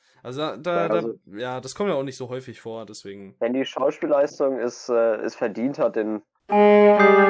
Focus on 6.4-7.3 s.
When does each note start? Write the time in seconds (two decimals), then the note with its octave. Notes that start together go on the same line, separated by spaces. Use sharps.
6.52 G#3 G#5
6.99 G3 D#6 G6 C7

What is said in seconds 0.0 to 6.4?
Also da, da, Ja, also- da, ja, das kommt ja auch nicht so häufig vor, deswegen. Wenn die Schauspielleistung es, äh, es verdient hat, dann